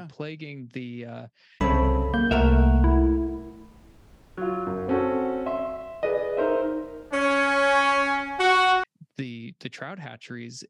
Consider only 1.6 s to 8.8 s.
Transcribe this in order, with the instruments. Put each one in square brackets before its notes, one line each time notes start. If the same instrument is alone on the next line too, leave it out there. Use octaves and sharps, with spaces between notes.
[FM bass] C2 [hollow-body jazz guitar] F#2 C#3 C4 [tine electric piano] A4 B5
[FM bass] A#3 [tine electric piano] G6
[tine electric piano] C2 F#5 [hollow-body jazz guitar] A3 A#4 E5
[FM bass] E4
[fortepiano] F#3 F4
F#2
C4 C#4 F#4 A4
E5 C6
G#4 B4 D5 D#5
D#4 A#4 C5 E5
[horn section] C#4
F#4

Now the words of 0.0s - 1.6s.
been plaguing the uh,